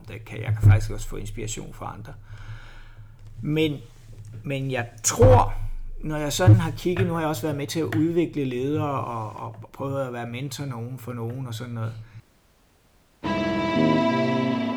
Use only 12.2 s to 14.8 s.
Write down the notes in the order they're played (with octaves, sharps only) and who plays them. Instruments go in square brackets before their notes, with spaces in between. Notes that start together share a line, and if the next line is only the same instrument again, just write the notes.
[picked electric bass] F1 C2 G#2 [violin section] E4
[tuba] D#2 [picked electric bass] A2 A#3 C4
[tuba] C3